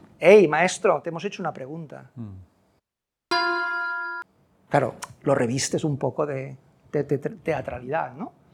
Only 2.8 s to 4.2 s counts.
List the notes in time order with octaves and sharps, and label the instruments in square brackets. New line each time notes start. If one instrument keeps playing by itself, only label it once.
[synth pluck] F4 [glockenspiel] B5 F6 G#6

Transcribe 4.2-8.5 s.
Claro, lo revistes un poco de, de teatralidad, ¿no?